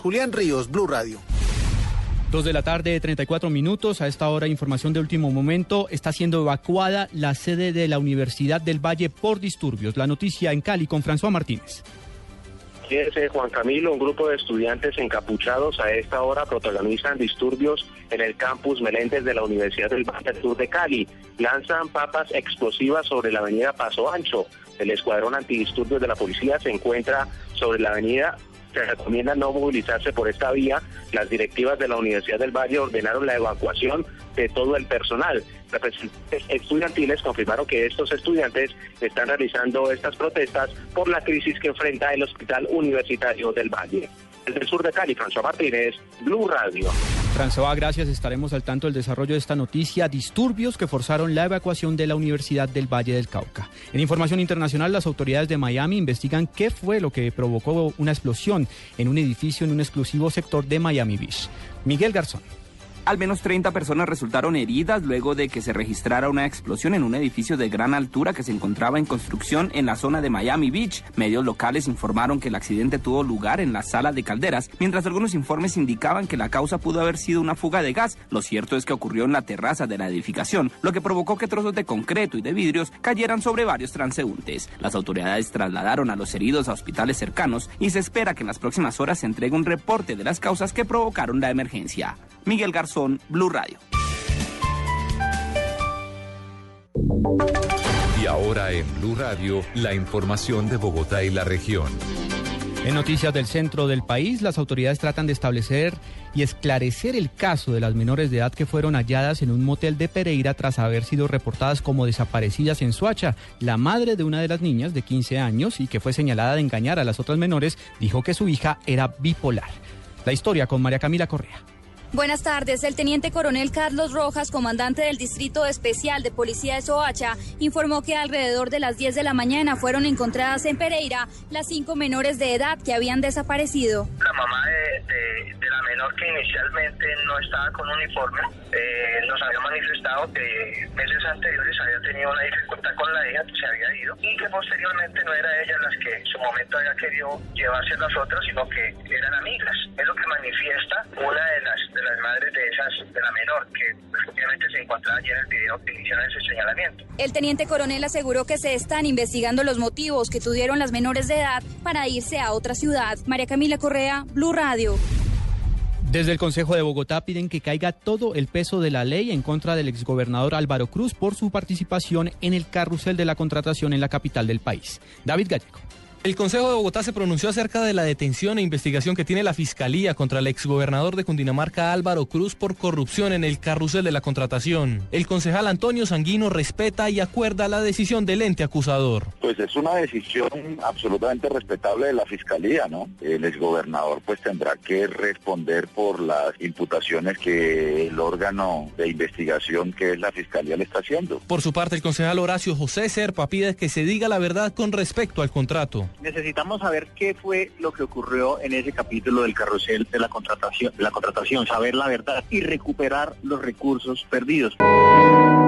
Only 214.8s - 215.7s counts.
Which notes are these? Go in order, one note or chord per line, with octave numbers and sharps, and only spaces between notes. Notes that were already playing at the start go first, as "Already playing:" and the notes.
Already playing: F#2 D3 G#3 B4
D#3 F#3 B3 D4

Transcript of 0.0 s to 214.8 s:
Julián Ríos, Blue Radio. Dos de la tarde, 34 minutos. A esta hora, información de último momento. Está siendo evacuada la sede de la Universidad del Valle por disturbios. La noticia en Cali con François Martínez. Fíjese, Juan Camilo, un grupo de estudiantes encapuchados a esta hora protagonizan disturbios en el campus Meléndez de la Universidad del Valle Sur de Cali. Lanzan papas explosivas sobre la avenida Paso Ancho. El escuadrón antidisturbios de la policía se encuentra sobre la avenida se recomienda no movilizarse por esta vía. Las directivas de la Universidad del Valle ordenaron la evacuación de todo el personal. Representantes estudiantiles confirmaron que estos estudiantes están realizando estas protestas por la crisis que enfrenta el Hospital Universitario del Valle. Desde el sur de Cali, François Martínez, Blue Radio. François, gracias. Estaremos al tanto del desarrollo de esta noticia. Disturbios que forzaron la evacuación de la Universidad del Valle del Cauca. En información internacional, las autoridades de Miami investigan qué fue lo que provocó una explosión en un edificio en un exclusivo sector de Miami Beach. Miguel Garzón. Al menos 30 personas resultaron heridas luego de que se registrara una explosión en un edificio de gran altura que se encontraba en construcción en la zona de Miami Beach. Medios locales informaron que el accidente tuvo lugar en la sala de calderas, mientras algunos informes indicaban que la causa pudo haber sido una fuga de gas. Lo cierto es que ocurrió en la terraza de la edificación, lo que provocó que trozos de concreto y de vidrios cayeran sobre varios transeúntes. Las autoridades trasladaron a los heridos a hospitales cercanos y se espera que en las próximas horas se entregue un reporte de las causas que provocaron la emergencia. Miguel Garzón, Blue Radio. Y ahora en Blue Radio, la información de Bogotá y la región. En noticias del centro del país, las autoridades tratan de establecer y esclarecer el caso de las menores de edad que fueron halladas en un motel de Pereira tras haber sido reportadas como desaparecidas en Suacha. La madre de una de las niñas de 15 años y que fue señalada de engañar a las otras menores dijo que su hija era bipolar. La historia con María Camila Correa. Buenas tardes. El teniente coronel Carlos Rojas, comandante del Distrito Especial de Policía de Soacha, informó que alrededor de las 10 de la mañana fueron encontradas en Pereira las cinco menores de edad que habían desaparecido. La mamá de, la menor que inicialmente no estaba con uniforme eh, nos había manifestado que meses anteriores había tenido una dificultad con la hija, se había ido y que posteriormente no era ella las que en su momento había querido llevarse a las otras, sino que eran amigas. Es lo que manifiesta una de las de las madres de esas, de la menor, que efectivamente se encontraba allí en el video que hicieron ese señalamiento. El teniente coronel aseguró que se están investigando los motivos que tuvieron las menores de edad para irse a otra ciudad. María Camila Correa, Blue Radio. Desde el Consejo de Bogotá piden que caiga todo el peso de la ley en contra del exgobernador Álvaro Cruz por su participación en el carrusel de la contratación en la capital del país. David Gallego. El Consejo de Bogotá se pronunció acerca de la detención e investigación que tiene la Fiscalía contra el exgobernador de Cundinamarca Álvaro Cruz por corrupción en el carrusel de la contratación. El concejal Antonio Sanguino respeta y acuerda la decisión del ente acusador. Pues es una decisión absolutamente respetable de la Fiscalía, ¿no? El exgobernador pues tendrá que responder por las imputaciones que el órgano de investigación que es la Fiscalía le está haciendo. Por su parte, el concejal Horacio José Serpa pide que se diga la verdad con respecto al contrato necesitamos saber qué fue lo que ocurrió en ese capítulo del carrusel de la contratación, de la contratación, saber la verdad y recuperar los recursos perdidos.